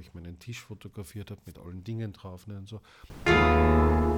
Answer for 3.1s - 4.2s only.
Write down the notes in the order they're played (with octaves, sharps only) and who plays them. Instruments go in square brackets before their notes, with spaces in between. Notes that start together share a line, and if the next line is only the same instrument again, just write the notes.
[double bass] D#2 [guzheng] G#3 A3 B3 [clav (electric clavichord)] F4 [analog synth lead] G#4